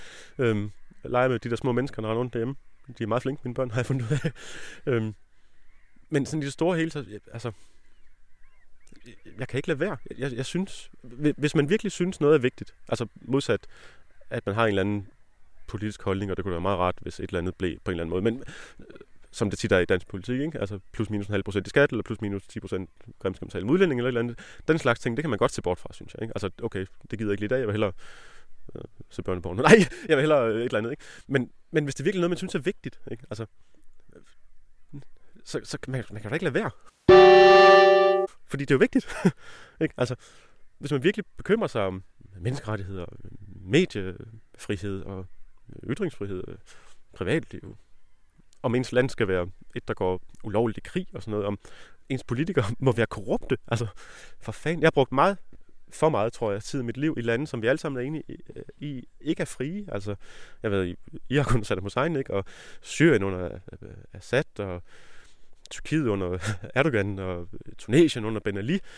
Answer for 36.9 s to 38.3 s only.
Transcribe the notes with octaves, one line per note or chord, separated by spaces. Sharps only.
F#4 G4 D5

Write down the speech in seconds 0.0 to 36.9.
øhm, leger med de der små mennesker, der render rundt derhjemme. De er meget flinke, mine børn, har jeg fundet ud af. øhm, men sådan i det store hele, så, altså, jeg kan ikke lade være. Jeg, jeg synes, hvis man virkelig synes noget er vigtigt, altså modsat, at man har en eller anden politisk holdning, og det kunne være meget rart, hvis et eller andet blev på en eller anden måde. Men som det tit er i dansk politik, ikke? altså plus minus en halv procent i skat, eller plus minus 10 procent grimt med udlænding, eller et eller andet. Den slags ting, det kan man godt se bort fra, synes jeg. Ikke? Altså, okay, det gider jeg ikke lige i dag, jeg vil hellere øh, se børneborgen. Nej, jeg vil hellere øh, et eller andet. Ikke? Men, men hvis det er virkelig noget, man synes er vigtigt, ikke? Altså, så, så man, man kan da ikke lade være,